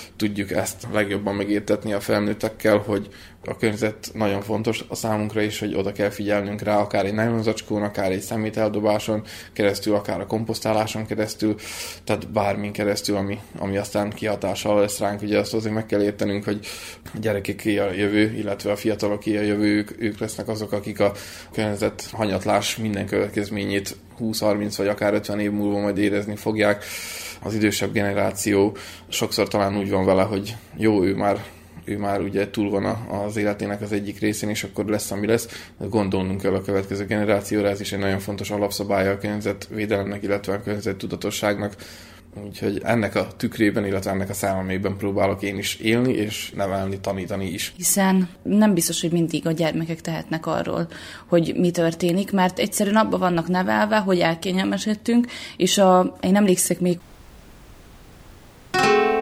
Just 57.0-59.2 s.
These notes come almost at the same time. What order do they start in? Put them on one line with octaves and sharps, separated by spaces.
F#4 C4 A3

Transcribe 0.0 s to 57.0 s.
tudjuk ezt legjobban megértetni a felnőttekkel, hogy a környezet nagyon fontos a számunkra is, hogy oda kell figyelnünk rá, akár egy nylonzacskón, akár egy szemételdobáson keresztül, akár a komposztáláson keresztül, tehát bármin keresztül, ami, ami aztán kihatással lesz ránk. Ugye azt azért meg kell értenünk, hogy a gyerekeké a jövő, illetve a fiataloké a jövő, ők, ők lesznek azok, akik a környezet hanyatlás minden következményét 20-30 vagy akár 50 év múlva majd érezni fogják. Az idősebb generáció sokszor talán úgy van vele, hogy jó, ő már ő már ugye túl van az életének az egyik részén, és akkor lesz, ami lesz. Gondolnunk kell a következő generációra, ez is egy nagyon fontos alapszabálya a környezetvédelemnek, illetve a környezet tudatosságnak, Úgyhogy ennek a tükrében, illetve ennek a számomében próbálok én is élni, és nevelni, tanítani is. Hiszen nem biztos, hogy mindig a gyermekek tehetnek arról, hogy mi történik, mert egyszerűen abban vannak nevelve, hogy elkényelmesedtünk, és a, én emlékszek még,